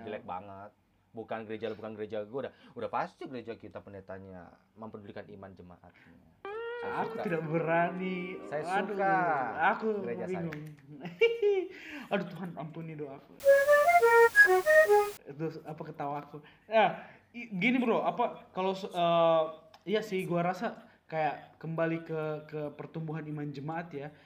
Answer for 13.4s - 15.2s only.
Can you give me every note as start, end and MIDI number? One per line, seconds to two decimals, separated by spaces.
13.44 13.65 73
13.66 13.83 74
13.86 13.96 77
14.01 14.25 70
14.34 14.43 92
14.47 14.59 66
14.64 14.86 75
14.87 15.06 68